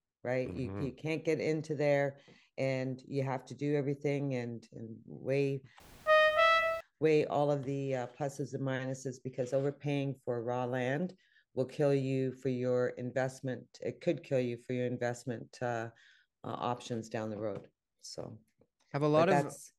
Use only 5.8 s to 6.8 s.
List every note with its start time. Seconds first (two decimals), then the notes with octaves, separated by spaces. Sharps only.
6.08 D#5
6.37 E5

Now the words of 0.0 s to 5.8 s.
right Mhm. you, you can't get into there and you have to do everything and, and weigh